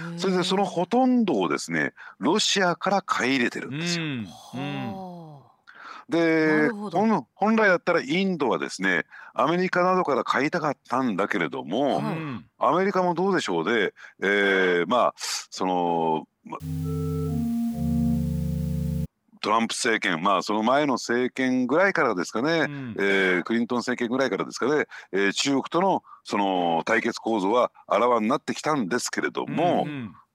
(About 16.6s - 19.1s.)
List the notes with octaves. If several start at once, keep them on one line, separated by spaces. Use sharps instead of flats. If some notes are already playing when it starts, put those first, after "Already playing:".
Already playing: F2 D#3
A4
A#3
D#2 D3 F3 A#3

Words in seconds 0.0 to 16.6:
え、それでそのほとんどをですねロシアから買い入れてるんですよ。うん。で本来だったらインドはですねアメリカなどから買いたかったんだけれども、うん、アメリカもどうでしょうで、えー、まあその